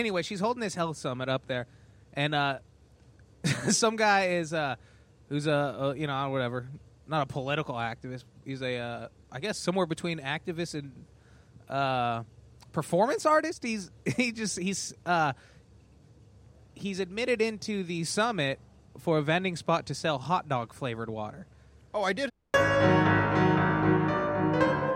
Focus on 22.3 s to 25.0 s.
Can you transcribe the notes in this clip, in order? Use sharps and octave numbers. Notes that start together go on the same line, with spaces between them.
G#1 C#5
G#2 D#3 F#3
G#1
G#2 D#3 F#3
G#1
G#2 D#3 F#3
G#1 D5
G#2 D#3 F#3
B4
D2 C5